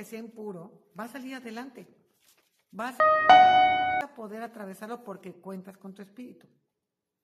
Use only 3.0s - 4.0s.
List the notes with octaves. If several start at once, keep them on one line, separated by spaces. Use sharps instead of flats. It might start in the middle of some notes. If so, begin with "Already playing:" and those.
Already playing: D#5
F#5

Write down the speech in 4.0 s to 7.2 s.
a poder atravesarlo porque cuentas con tu espíritu.